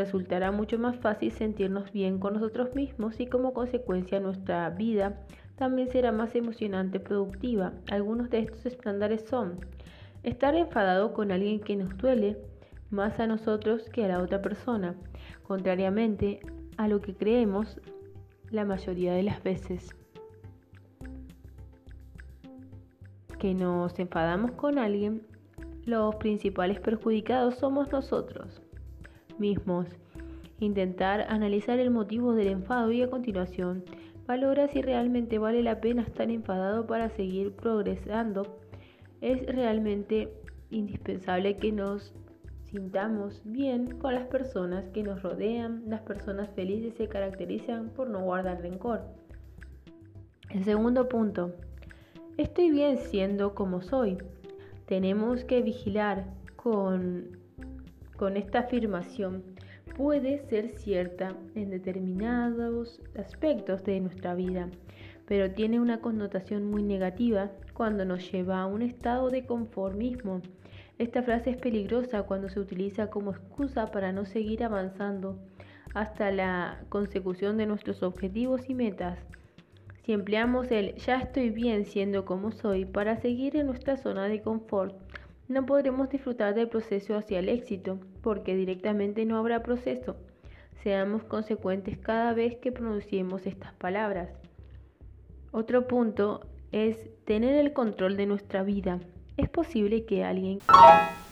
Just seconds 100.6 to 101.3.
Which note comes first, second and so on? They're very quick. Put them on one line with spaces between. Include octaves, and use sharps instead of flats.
E6 C#6 A#5 E5 G#5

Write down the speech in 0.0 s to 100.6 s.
resultará mucho más fácil sentirnos bien con nosotros mismos y como consecuencia nuestra vida también será más emocionante y productiva. Algunos de estos estándares son estar enfadado con alguien que nos duele más a nosotros que a la otra persona, contrariamente a lo que creemos la mayoría de las veces. Que nos enfadamos con alguien, los principales perjudicados somos nosotros mismos. Intentar analizar el motivo del enfado y a continuación valora si realmente vale la pena estar enfadado para seguir progresando. Es realmente indispensable que nos sintamos bien con las personas que nos rodean. Las personas felices se caracterizan por no guardar rencor. El segundo punto. Estoy bien siendo como soy. Tenemos que vigilar con, con esta afirmación. Puede ser cierta en determinados aspectos de nuestra vida, pero tiene una connotación muy negativa cuando nos lleva a un estado de conformismo esta frase es peligrosa cuando se utiliza como excusa para no seguir avanzando hasta la consecución de nuestros objetivos y metas. Si empleamos el ya estoy bien siendo como soy para seguir en nuestra zona de confort, no podremos disfrutar del proceso hacia el éxito, porque directamente no habrá proceso. Seamos consecuentes cada vez que pronunciemos estas palabras. Otro punto es tener el control de nuestra vida. Es posible que alguien